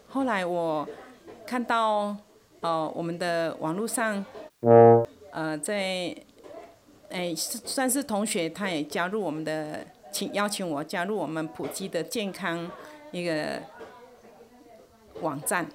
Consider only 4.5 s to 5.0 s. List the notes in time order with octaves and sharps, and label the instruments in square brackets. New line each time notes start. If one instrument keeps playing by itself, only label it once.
[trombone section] A#2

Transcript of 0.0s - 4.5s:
后来我。看到，呃，我们的网络上，